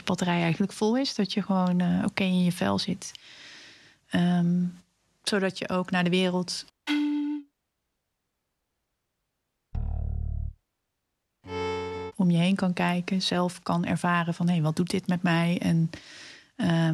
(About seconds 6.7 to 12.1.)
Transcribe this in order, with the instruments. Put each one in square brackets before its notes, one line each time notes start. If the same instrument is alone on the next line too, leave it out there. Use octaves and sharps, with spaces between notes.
[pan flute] D4
[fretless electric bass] D1
[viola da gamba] F#2 A4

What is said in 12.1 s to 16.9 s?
om je heen kan kijken. Zelf kan ervaren van hé, hey, wat doet dit met mij? En uh,